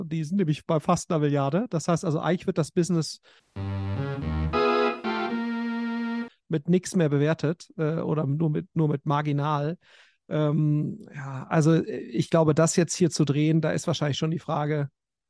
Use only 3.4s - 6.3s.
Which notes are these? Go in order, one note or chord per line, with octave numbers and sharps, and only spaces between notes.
G2
C#3
D#2
B3 F4 G#4 E5 D#6
A3 F4 G4
A#3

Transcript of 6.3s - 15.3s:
mit nichts mehr bewertet äh, oder nur mit, nur mit marginal. Ähm, ja, also ich glaube, das jetzt hier zu drehen, da ist wahrscheinlich schon die Frage,